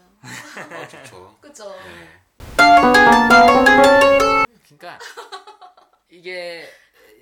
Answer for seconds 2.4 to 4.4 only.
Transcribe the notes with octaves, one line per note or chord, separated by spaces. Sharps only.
D4 F5
C#5
B3
G#4
A#3
A5
B3 F5
C#5
C4
G#4
C#4
A5
C#5
A4